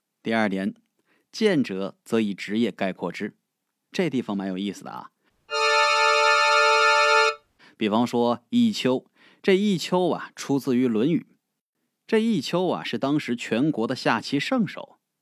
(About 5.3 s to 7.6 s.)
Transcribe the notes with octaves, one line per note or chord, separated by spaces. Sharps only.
A4 D5 D#6 F6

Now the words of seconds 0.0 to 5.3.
第二点，贱者则以职业概括之。这地方蛮有意思的啊，